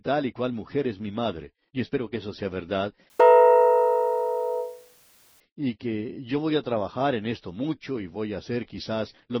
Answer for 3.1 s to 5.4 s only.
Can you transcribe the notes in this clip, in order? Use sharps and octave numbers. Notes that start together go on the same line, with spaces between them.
A4 B4 E5 A#5